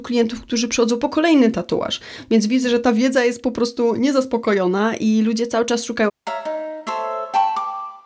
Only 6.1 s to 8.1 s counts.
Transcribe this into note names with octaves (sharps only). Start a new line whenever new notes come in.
C#5 E5 F5 A#5
D#4
A4 C5 C#5 E5
G5 A5 B5 C#6
D6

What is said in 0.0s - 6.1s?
u klientów, którzy przychodzą po kolejny tatuaż. Więc widzę, że ta wiedza jest po prostu niezaspokojona i ludzie cały czas szukają